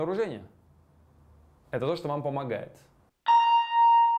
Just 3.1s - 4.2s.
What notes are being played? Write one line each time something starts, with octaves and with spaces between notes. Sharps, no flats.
A#5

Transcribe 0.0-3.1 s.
вооружение. Это то, что вам помогает.